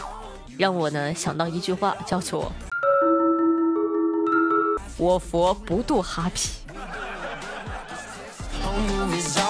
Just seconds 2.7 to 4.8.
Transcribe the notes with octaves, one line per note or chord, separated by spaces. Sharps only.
F6
C#5 E6
E4
E4
E4
E4
G#4
E4
E4
E6
E4 F6
G#4 E6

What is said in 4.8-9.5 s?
“我佛不渡哈皮”。